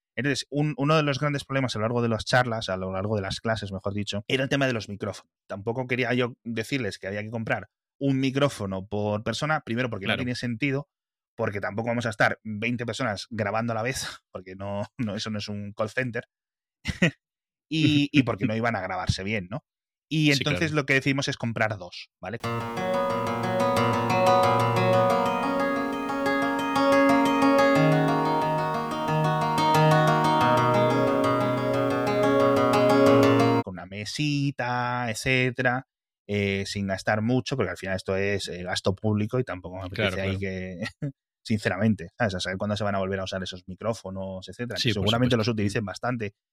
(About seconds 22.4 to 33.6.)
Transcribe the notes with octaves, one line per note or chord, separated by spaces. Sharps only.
A#2
A#2
F#3
B3
A#2
A#2
F#3
B3
A#2
A#2
F#3
B3
A#2
A#2
F#3
B3
A#3
D#5
C#4
G#4
A#3
D#5
C#4
G#4
A#3
D#5
C#4
G#4
A#3
D#5
C#4
G#4
D#3
F#4
A#3
D#4
D#3
F#4
A#3
D#4
D#3
F#4
A#3
D#4
D#3
F#4
A#3
D#4
B2
B2
G#3
C#4
B2
B2
G#3
C#4
B2
B2
G#3
C#4
B2
B2
G#3
C#4
A#2
A#2
A#3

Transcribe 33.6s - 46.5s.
Con una mesita, etcétera, eh, sin gastar mucho, porque al final esto es eh, gasto público y tampoco me apetece ahí que, sinceramente, ¿sabes? A saber cuándo se van a volver a usar esos micrófonos, etcétera. seguramente los utilicen bastante